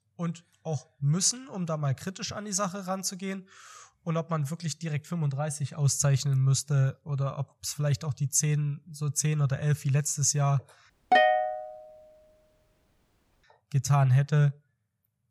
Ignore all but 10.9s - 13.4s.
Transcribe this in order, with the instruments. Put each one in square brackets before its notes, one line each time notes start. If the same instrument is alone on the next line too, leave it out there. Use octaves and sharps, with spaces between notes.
[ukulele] D#5 F#5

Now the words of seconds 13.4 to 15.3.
getan hätte,